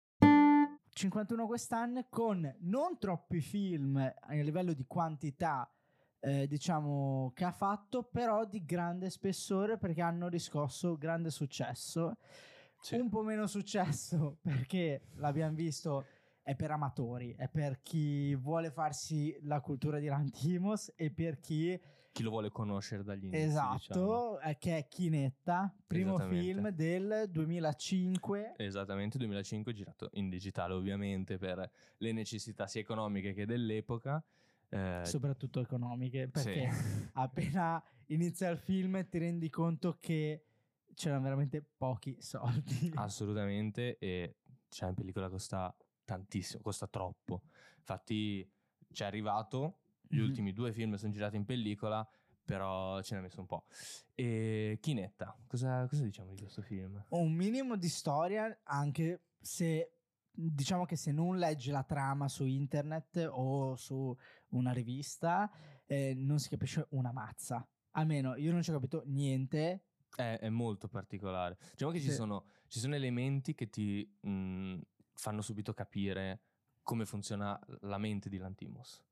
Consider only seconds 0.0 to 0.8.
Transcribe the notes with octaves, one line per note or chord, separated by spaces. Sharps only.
D4